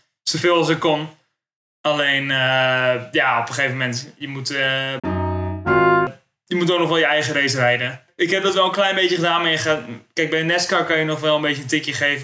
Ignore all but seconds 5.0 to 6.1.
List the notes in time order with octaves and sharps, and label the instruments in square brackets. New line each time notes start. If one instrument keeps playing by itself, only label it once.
[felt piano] F#2 D#4
[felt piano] G#1 F#4 C7 [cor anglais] F4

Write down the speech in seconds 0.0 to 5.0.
Zoveel als ik kon. Alleen, ja, op een gegeven moment. Je moet,